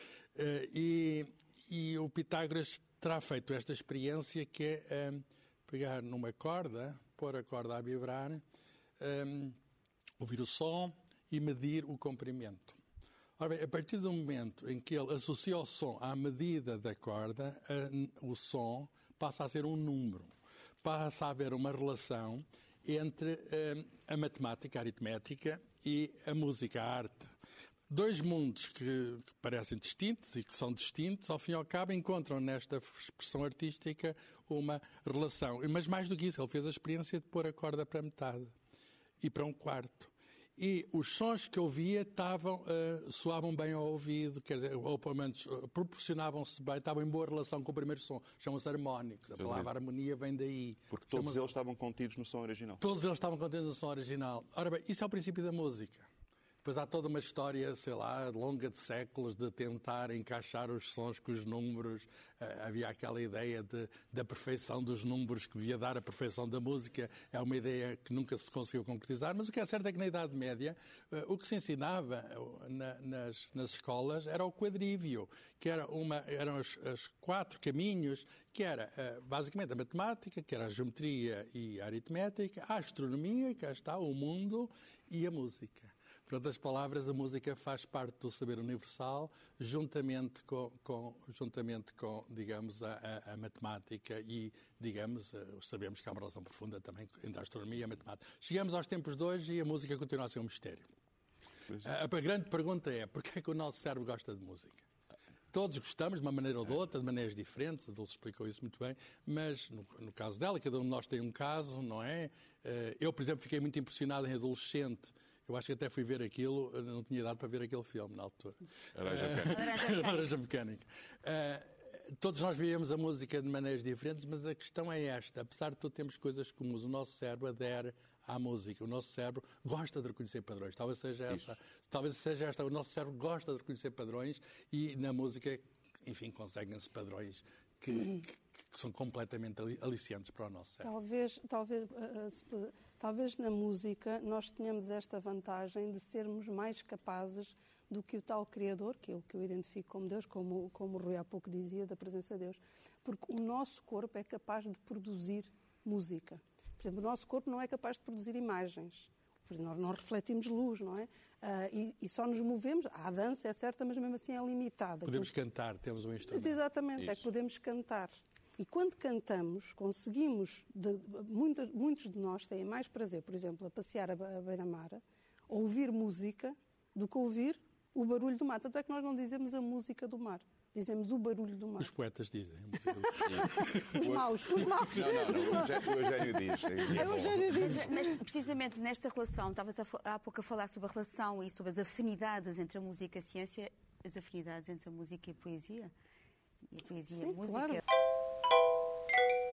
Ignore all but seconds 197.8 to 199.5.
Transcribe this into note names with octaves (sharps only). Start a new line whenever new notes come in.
C5 E5 G5 C6
B5
B4 E5 G5 C6
C7
B4 F#5 B6
D7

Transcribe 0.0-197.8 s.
é? e, e o Pitágoras terá feito esta experiência que é pegar numa corda, pôr a corda a vibrar, ouvir o som e medir o comprimento. Ora bem, a partir do momento em que ele associa o som à medida da corda, a, o som passa a ser um número. Passa a haver uma relação entre a, eh, a matemática, a aritmética e a música, a arte. Dois mundos que, que, parecem distintos e que são distintos, ao fim e ao cabo, encontram nesta expressão artística uma relação. Mas mais do que isso, ele fez a experiência de pôr a corda para metade e para um quarto e os sons que ouvia estavam, uh, soavam bem ao ouvido, quer dizer, ou pelo menos uh, proporcionavam-se bem, estavam em boa relação com o primeiro som. Chamam-se harmónicos. A palavra harmonia vem daí. Porque todos eles estavam contidos no som original. Todos eles estavam contidos no som original. Ora bem, isso é o princípio da música. Depois há toda uma história, sei lá, longa de séculos de tentar encaixar os sons com os números. Uh, havia aquela ideia de, da perfeição dos números que devia dar a perfeição da música. É uma ideia que nunca se conseguiu concretizar, mas o que é certo é que na Idade Média uh, o que se ensinava na, nas, nas, escolas era o quadrívio, que era uma, eram os, os quatro caminhos, que era basicamente a matemática, que era a geometria e a aritmética, a astronomia, que está o mundo, e a música. Por outras palavras, a música faz parte do saber universal, juntamente com, com juntamente com digamos, a, a, a, matemática e, digamos, eh, sabemos que há uma relação profunda também entre a astronomia e a matemática. Chegamos aos tempos de hoje e a música continua a ser um mistério. A, a grande pergunta é, porquê é que o nosso cérebro gosta de música? Todos gostamos, de uma maneira ou de outra, de maneiras diferentes, a Dulce explicou isso muito bem, mas no, no, caso dela, cada um de nós tem um caso, não é? Eh, eu, por exemplo, fiquei muito impressionado em adolescente eu acho que até fui ver aquilo, não tinha dado para ver aquele filme na altura. Laranja Mecânica. Laranja Mecânica. Uh, todos nós víamos a música de maneiras diferentes, mas a questão é esta. Apesar de tudo, temos coisas comuns. O nosso cérebro adere à música. O nosso cérebro gosta de reconhecer padrões. Talvez seja essa. Isso. Talvez seja esta. O nosso cérebro gosta de reconhecer padrões e na música, enfim, conseguem-se padrões que, que, são completamente aliciantes para o nosso cérebro. Talvez, talvez, uh, talvez na música nós tenhamos esta vantagem de sermos mais capazes do que o tal Criador, que é o que eu identifico como Deus, como, como o Rui há pouco dizia, da presença de Deus. Porque o nosso corpo é capaz de produzir música. Por exemplo, o nosso corpo não é capaz de produzir imagens nós não refletimos luz, não é? Uh, e, e, só nos movemos. A dança é certa, mas mesmo assim é limitada. Podemos cantar, temos um instrumento. Mas exatamente, Isso. é que podemos cantar. E quando cantamos, conseguimos, de, muitos, muitos de nós têm mais prazer, por exemplo, a passear a, a beira-mar, ouvir música, do que ouvir o barulho do mar. Tanto é que nós não dizemos a música do mar. Dizemos o barulho do mar. Os poetas dizem. os maus, os maus. Não, não, não. O Eugênio diz. É o Eugênio diz. Mas, precisamente nesta relação, estavas há pouco a falar sobre a relação e sobre as afinidades entre a música e a ciência, as afinidades entre a música e a poesia. E a poesia, Sim, a música, claro.